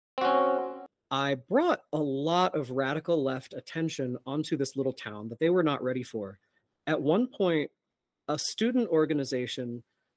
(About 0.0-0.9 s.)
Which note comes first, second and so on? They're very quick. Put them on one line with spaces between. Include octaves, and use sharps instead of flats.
C4 F#4 C#4